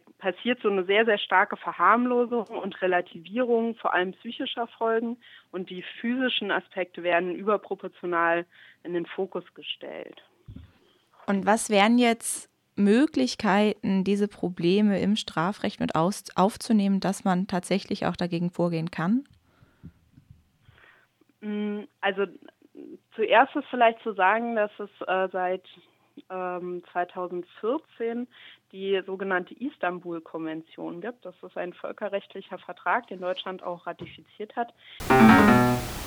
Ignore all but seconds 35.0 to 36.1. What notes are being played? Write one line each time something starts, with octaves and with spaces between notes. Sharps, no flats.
C3
A2
F#2
G#3
B2